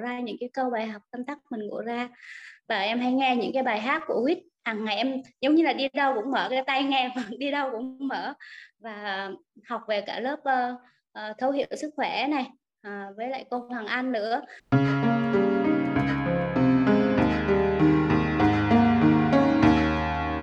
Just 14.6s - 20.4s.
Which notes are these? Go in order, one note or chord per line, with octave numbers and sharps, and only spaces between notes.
C#3
A#3
G3
D#4
C#2
F3
C3
G#3
D#2
G3
D#3
D#2
G#2
A#3
D#3
C#4
D#2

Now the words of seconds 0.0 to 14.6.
ra những cái câu bài học tâm tắc mình ngộ ra. Và em hay nghe những cái bài hát của Huyết hàng ngày em giống như là đi đâu cũng mở cái tay nghe và đi đâu cũng mở. Và học về cả lớp uh, uh, thấu hiểu sức khỏe này uh, với lại cô Hoàng An nữa.